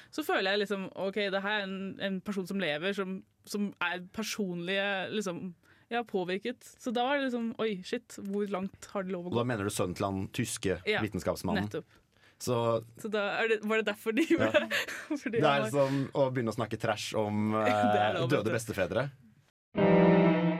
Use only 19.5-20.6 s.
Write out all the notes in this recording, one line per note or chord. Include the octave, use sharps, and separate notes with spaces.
E3 F3 G3 D#4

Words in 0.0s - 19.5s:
Så føler jeg liksom OK, det her er en, en person som lever, som, som er personlige liksom ja, påvirket. Så da var det liksom Oi, shit, hvor langt har de lov å Og gå? da mener du sønnen til han tyske Ja, vitenskapsmannen. nettopp. Så Så da er det, var det derfor de gjorde Ja. det? Det er var- som å begynne å snakke trash om lov, døde bestefedre.